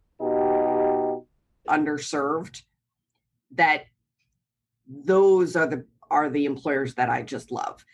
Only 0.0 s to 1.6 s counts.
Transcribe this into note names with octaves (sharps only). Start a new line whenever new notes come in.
B2 D#4 G4